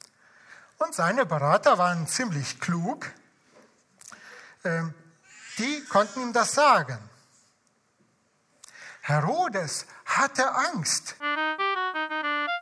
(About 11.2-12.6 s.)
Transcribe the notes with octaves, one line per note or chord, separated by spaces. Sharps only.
D4
D#4
G4
F#4
D#4
D#4
D4
F5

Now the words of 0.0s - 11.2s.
Und seine Berater waren ziemlich klug. Ähm, die konnten ihm das sagen. Herodes hatte Angst.